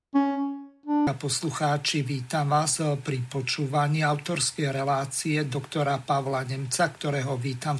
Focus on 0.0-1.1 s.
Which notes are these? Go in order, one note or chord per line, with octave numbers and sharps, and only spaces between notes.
C#4
D4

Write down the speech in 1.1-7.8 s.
a poslucháči, vítam vás pri počúvaní autorskej relácie doktora Pavla Nemca, ktorého vítam